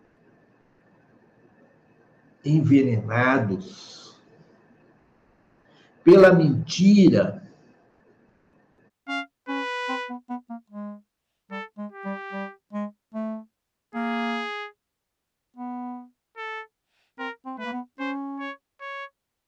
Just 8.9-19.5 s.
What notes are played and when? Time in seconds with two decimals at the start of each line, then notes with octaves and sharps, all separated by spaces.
9.08 C#4 F5
9.48 C#4 B4
9.89 C4
10.10 B3
10.30 B3
10.50 A#3
10.70 G#3
11.51 G3 A4
11.78 G#3
11.92 G4
12.05 G3
12.32 G3
12.73 G#3
13.14 A3
13.95 A#3 G#4
15.56 B3
16.37 A4
17.18 C4 A#4
17.46 C4
17.58 A3 B4
17.65 A#3
17.72 B3
17.99 C#4 C5
18.39 C#5
18.80 C#5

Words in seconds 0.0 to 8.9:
envenenados pela mentira,